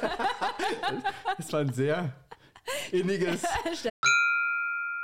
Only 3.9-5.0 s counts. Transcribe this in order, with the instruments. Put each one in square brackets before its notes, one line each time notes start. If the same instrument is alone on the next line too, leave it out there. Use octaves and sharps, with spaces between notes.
[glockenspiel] E6 F6 D7 D#7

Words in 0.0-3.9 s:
Das war ein sehr inniges, ja.